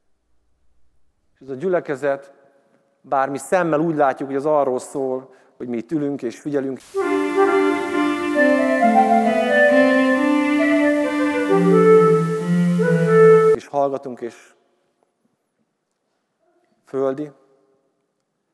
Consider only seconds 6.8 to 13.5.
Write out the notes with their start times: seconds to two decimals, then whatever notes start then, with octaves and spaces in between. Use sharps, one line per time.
6.94 G4
7.01 D4 F4
7.34 G4
7.46 D4 F4
7.68 F4
7.90 D4 F4
8.34 C4 D5
8.58 E5
8.79 A3 F5
8.94 G5
9.09 F5
9.24 B3 E5
9.47 D5
9.68 C4
10.14 D4
10.59 E5
10.80 D5
11.03 D4 C5
11.18 C5
11.33 B4
11.47 F3 G4
11.70 A4
11.93 E3
12.37 F3
12.78 A4
12.82 E3 B4
13.04 A4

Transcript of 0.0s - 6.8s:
És ez a gyülekezet, bár mi szemmel úgy látjuk, hogy az arról szól, hogy mi itt ülünk, és figyelünk,